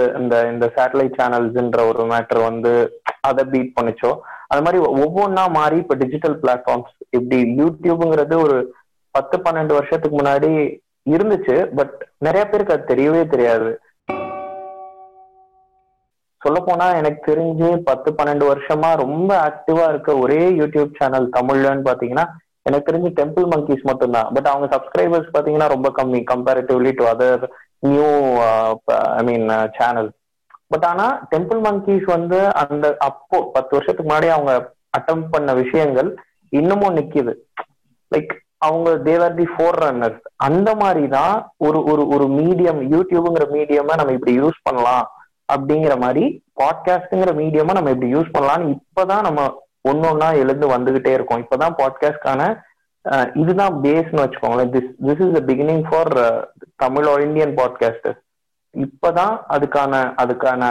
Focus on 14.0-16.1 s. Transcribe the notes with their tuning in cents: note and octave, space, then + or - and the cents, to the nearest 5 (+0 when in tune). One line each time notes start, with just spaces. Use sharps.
F#4 +40 D5 -10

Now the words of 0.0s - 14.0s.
இந்த இந்த சேட்டலைட் சேனல்ஸ்ன்ற ஒரு மேட்டர் வந்து அதை பீட் பண்ணுச்சோ அது மாதிரி ஒவ்வொன்றா மாறி இப்போ டிஜிட்டல் பிளாட்ஃபார்ம்ஸ் இப்படி யூடியூப்ங்கிறது ஒரு பத்து பன்னெண்டு வருஷத்துக்கு முன்னாடி இருந்துச்சு பட் நிறைய பேருக்கு அது தெரியவே தெரியாது.